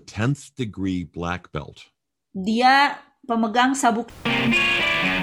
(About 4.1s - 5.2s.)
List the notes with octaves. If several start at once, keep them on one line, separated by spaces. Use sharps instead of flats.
C3 A#3
F4 C#5
E4 D5
F#2